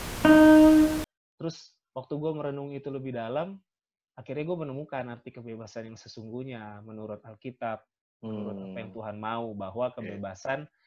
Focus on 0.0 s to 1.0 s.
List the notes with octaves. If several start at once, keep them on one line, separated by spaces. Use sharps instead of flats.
D#4